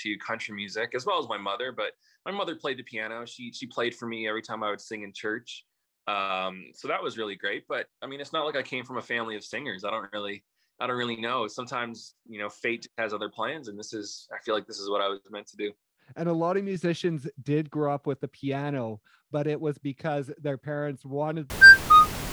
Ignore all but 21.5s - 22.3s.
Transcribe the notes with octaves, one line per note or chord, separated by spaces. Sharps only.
G6
D#6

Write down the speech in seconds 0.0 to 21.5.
to country music as well as my mother but my mother played the piano she she played for me every time i would sing in church um, so that was really great. But I mean, it's not like I came from a family of singers. I don't really, I don't really know. Sometimes, you know, fate has other plans, and this is, I feel like this is what I was meant to do. And a lot of musicians did grow up with the piano, but it was because their parents wanted